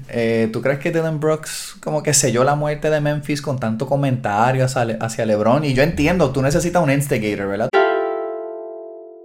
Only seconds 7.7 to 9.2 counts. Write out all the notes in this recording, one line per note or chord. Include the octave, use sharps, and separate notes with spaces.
E4 F4 G4 A4 E5 F5